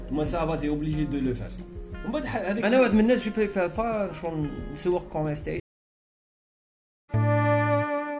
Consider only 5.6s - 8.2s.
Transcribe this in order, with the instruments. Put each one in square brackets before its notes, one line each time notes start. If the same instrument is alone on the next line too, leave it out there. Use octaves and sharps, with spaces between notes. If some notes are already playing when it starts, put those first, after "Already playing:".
[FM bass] A2 [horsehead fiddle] D4 D5